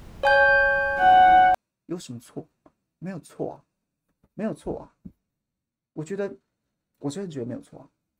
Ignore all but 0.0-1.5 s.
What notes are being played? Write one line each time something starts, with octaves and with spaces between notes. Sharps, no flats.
C#5 G#5 G6
F#5